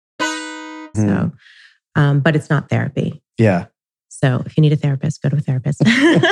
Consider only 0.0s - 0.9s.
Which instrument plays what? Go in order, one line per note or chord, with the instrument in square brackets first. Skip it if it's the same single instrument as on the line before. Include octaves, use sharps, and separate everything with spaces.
[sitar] D#4 B4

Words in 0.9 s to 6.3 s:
So, um, but it's not therapy. Yeah. So if you need a therapist, go to a therapist.